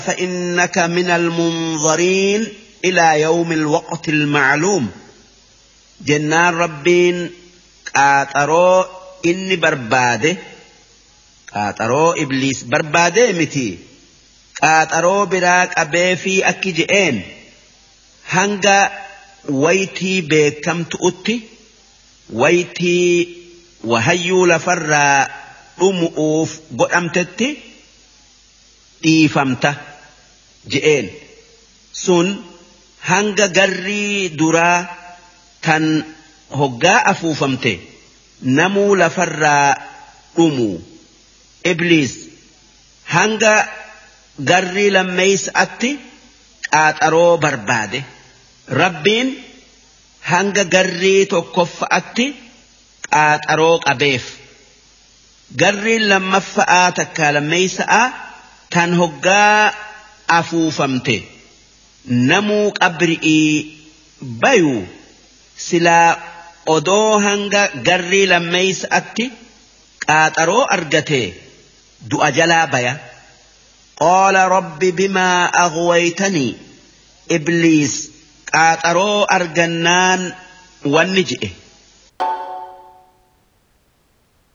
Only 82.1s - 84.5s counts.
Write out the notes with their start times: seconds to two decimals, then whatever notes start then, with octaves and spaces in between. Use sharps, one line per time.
82.20 F#4 C#5 A5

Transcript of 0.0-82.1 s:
فإنك من المنظرين إلى يوم الوقت المعلوم جنان ربين قاطرو إني برباده qaaxaroo ibliis barbaadee miti. Qaaxaroo biraa qabee fi akki je'een. Hanga waytii beekamtu'utti waytii wahayyuu lafarraa dhumu'uuf godhamtetti dhiifamta je'een sun hanga garrii duraa tan hoggaa afuufamte namuu lafarraa dhumu. ibliis hanga garrii lammeeysa'atti qaaxaroo barbaade rabbiin hanga garrii tokkoffa'atti qaaxaroo qabeef. Garriin lammaffa'aa takkaa lammeeysa'aa tan hoggaa afuufamte. Namuu qabri'ii bayu silaa odoo hanga garrii lammeeysa'atti qaaxaroo argatee du'a jalaa baya. Qaala rabbi bimaa aghwaytanii ibliis qaaxaroo argannaan wanni je'e